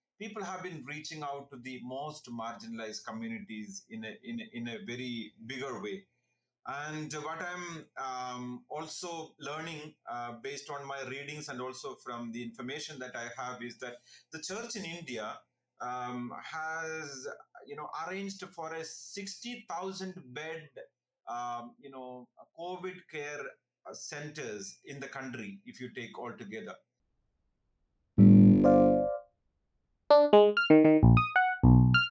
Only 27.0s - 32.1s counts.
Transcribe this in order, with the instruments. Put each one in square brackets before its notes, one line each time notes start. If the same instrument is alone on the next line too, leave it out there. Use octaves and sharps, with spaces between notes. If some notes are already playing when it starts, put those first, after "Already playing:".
[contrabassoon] G1 [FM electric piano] A2 G3
[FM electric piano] C5 D5 F5
D4
G#3
F6
D#3
D#3
A#1
D#6
F#5
B1
F6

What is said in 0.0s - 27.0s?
people have been reaching out to the most marginalized communities in a, in a, in a very bigger way. And what I'm um, also learning uh, based on my readings and also from the information that I have is that the church in India um, has, you know, arranged for a 60,000 bed, um, you know, COVID care centers in the country, if you take all together.